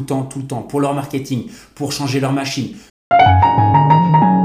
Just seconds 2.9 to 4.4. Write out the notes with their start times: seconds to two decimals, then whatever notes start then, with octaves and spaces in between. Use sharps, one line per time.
3.11 F5
3.19 F#5
3.26 F#2 G#5
3.42 A#5
3.58 G#2 G#5
3.74 D3 A#5
3.90 D#3 A#5
3.99 F3
4.09 D#3 A#5
4.22 F#3 G#5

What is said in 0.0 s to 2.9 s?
temps, tout le temps pour leur marketing, pour changer leur machine,